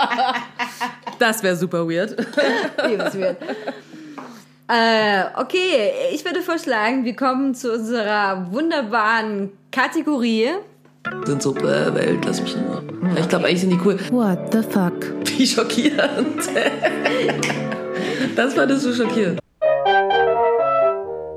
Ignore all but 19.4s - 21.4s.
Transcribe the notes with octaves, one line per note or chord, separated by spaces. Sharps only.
C#3 D#5
G3 G5
D#2 G5
E5
A#3
E5
C#3 E5
G3
D#2